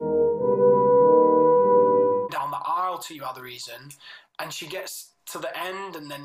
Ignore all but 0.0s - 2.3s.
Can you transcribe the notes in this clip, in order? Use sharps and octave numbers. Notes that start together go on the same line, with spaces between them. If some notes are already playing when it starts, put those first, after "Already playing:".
Already playing: E2 D#3 G#3 A#4
C#2 B2 G3 B4
D#2 D#3 G3
A#1 G#2 G3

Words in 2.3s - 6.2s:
down the aisle to "You Are the Reason," and she gets to the end, and then